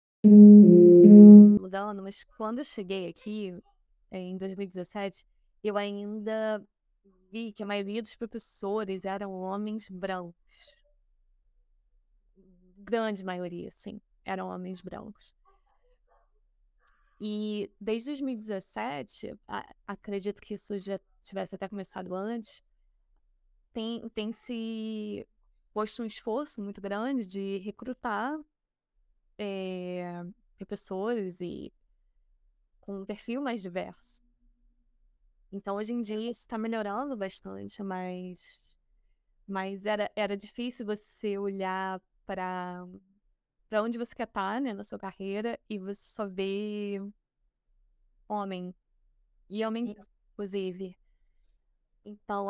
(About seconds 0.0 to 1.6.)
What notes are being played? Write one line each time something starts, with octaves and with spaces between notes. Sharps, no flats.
G#3
F3
G#3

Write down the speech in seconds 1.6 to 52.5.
mudando, mas quando eu cheguei aqui, é, em 2017, eu ainda vi que a maioria dos professores eram homens brancos. Grande maioria, sim, eram homens brancos. E desde 2017, a, acredito que isso já tivesse até começado antes, tem, tem se posto um esforço muito grande de recrutar é, professores e com um perfil mais diverso. Então, hoje em dia, isso está melhorando bastante, mas, mas era, era difícil você olhar para para onde você quer estar tá, né, na sua carreira e você só vê homem. E homem, inclusive. Então,